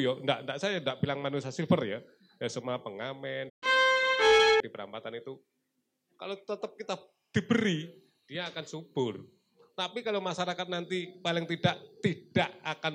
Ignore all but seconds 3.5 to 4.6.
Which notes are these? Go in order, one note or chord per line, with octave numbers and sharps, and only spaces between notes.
C5
A4 G#5